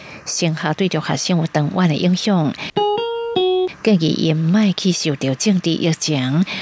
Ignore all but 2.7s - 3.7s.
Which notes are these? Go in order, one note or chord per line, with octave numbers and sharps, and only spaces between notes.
G#4
A#4
F#4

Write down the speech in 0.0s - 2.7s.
升学对着学生有长远的影响，